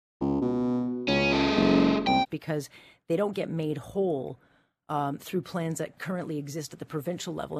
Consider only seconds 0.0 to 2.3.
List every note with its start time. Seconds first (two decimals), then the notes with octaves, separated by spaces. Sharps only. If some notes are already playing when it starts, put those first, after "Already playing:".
0.21 C#2
0.41 B2
1.08 C#2 C#4
1.32 G#3 A4
1.57 F#1
2.07 C2 G5